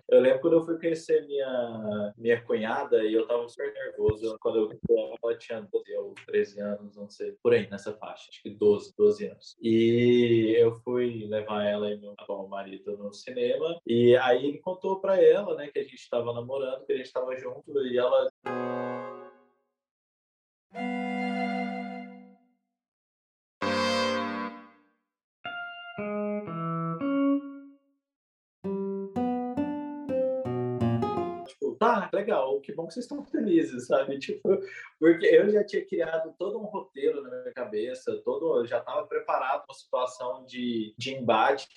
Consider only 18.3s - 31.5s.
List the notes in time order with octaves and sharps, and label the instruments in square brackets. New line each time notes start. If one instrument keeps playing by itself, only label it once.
[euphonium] B2 [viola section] B3 F#4 C#5 [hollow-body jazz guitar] G#4 [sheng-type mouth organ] C5
[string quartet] G3 B3 F5
[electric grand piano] G2 A#3 [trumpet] C5
[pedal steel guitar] F5
G#3
E3
C#4
[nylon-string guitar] G3
B3
D4
C4
B2
A#2
G#4
F4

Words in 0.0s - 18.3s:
Eu lembro quando eu fui conhecer minha, minha cunhada e eu tava super nervoso quando eu ela tinha 12 ou 13 anos, não sei, por aí, nessa faixa, acho que 12, 12 anos. E eu fui levar ela e meu atual marido no cinema, e aí ele contou pra ela, né, que a gente tava namorando, que a gente tava junto, e ela,